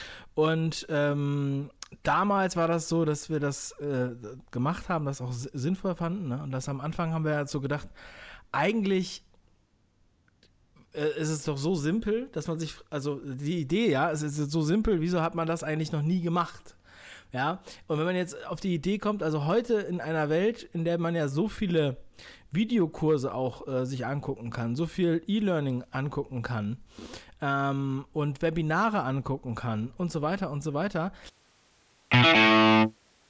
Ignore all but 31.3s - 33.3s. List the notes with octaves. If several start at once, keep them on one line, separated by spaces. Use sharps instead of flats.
B2
E3
A2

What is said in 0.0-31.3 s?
Und ähm, damals war das so, dass wir das äh, gemacht haben, das auch sinnvoll fanden. Ne? Und das am Anfang haben wir halt so gedacht, eigentlich äh, ist es doch so simpel, dass man sich, also die Idee, ja, es ist so simpel, wieso hat man das eigentlich noch nie gemacht? Ja, und wenn man jetzt auf die Idee kommt, also heute in einer Welt, in der man ja so viele Videokurse auch äh, sich angucken kann, so viel E-Learning angucken kann, ähm, und Webinare angucken kann und so weiter und so weiter